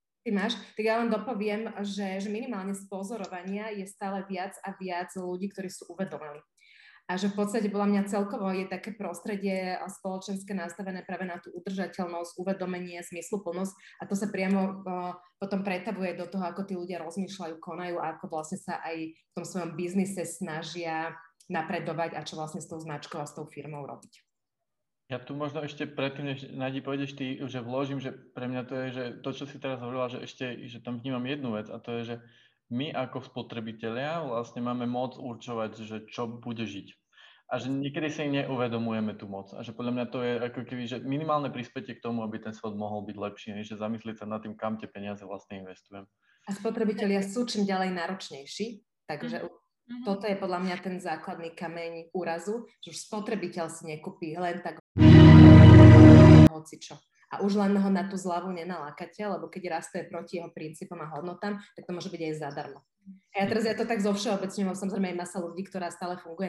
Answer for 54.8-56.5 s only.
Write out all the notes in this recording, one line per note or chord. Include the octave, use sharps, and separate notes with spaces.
F#2 A#2 D#3 D#4 B5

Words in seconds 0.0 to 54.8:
Ty máš? Tak ja len dopoviem, že, že minimálne z pozorovania je stále viac a viac ľudí, ktorí sú uvedomení a že v podstate podľa mňa celkovo je také prostredie spoločenské nastavené práve na tú udržateľnosť, uvedomenie, zmysluplnosť a to sa priamo potom pretavuje do toho, ako tí ľudia rozmýšľajú, konajú a ako vlastne sa aj v tom svojom biznise snažia napredovať a čo vlastne s tou značkou a s tou firmou robiť. Ja tu možno ešte predtým, než Nadi pôjdeš ty, že vložím, že pre mňa to je, že to, čo si teraz hovorila, že ešte, že tam vnímam jednu vec a to je, že my ako spotrebitelia vlastne máme moc určovať, že čo bude žiť. A že niekedy si neuvedomujeme tú moc. A že podľa mňa to je ako keby, že minimálne prispätie k tomu, aby ten svet mohol byť lepší, že zamyslieť sa nad tým, kam tie peniaze vlastne investujem. A spotrebitelia sú čím ďalej náročnejší, takže mm-hmm. toto je podľa mňa ten základný kameň úrazu, že už spotrebiteľ si nekúpi len tak